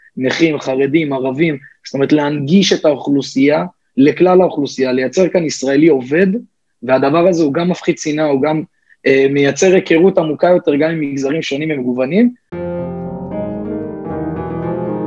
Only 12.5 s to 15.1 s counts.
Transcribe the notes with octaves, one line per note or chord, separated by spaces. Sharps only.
F2 F3
C3
F#1
G#2 G#3
D#3
A#3
A3
G3
E3
E2 D#3
B2 E3
E3
F3 G#3
D#3